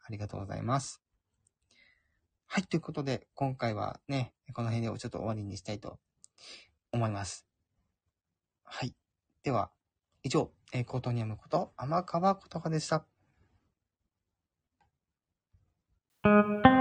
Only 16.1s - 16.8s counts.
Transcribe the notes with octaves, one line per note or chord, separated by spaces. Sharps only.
G#3
C4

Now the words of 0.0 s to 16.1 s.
ありがとうございます。はい、ということで、今回はね、この辺でちょっと終わりにしたいと思います。はい。では、以上、コートニアムこと天川琴葉でした。